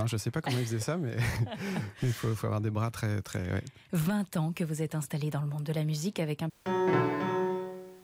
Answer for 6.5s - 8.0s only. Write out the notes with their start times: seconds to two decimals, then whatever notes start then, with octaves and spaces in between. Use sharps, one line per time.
6.66 F#3
6.87 E3
6.93 D3
7.20 F#3